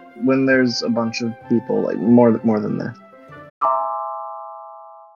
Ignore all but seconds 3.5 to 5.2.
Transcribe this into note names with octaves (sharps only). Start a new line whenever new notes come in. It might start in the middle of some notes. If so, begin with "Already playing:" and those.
E5 G#5 A#5 C6 D6 E6